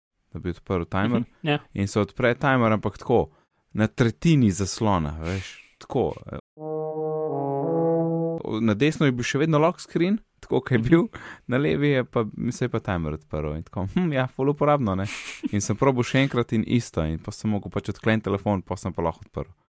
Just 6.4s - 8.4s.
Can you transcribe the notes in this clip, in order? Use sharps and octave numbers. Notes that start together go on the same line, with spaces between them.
D#3
D#3
C#3
E3
E3